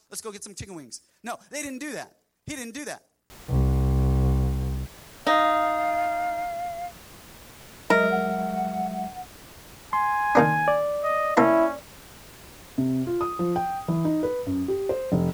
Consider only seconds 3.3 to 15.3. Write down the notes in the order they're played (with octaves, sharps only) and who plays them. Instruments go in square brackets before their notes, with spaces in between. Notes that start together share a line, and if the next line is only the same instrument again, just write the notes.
[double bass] C2
[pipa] D#4 [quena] F5
[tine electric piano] F#3 G#3 E5 [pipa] A#4 [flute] D#5
[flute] F#5
[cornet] G#5 [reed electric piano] C6
[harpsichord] D#3 A#3 D4
[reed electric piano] D5
[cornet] D#5
[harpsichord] A#3 E5 A5 [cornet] C#4 [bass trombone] E4
[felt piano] C3
F4
D#6
F3
G5
E3
D#4
B4
F#2
G4
C5
F1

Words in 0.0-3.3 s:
Let's go get some chicken wings. No, they didn't do that. He didn't do that.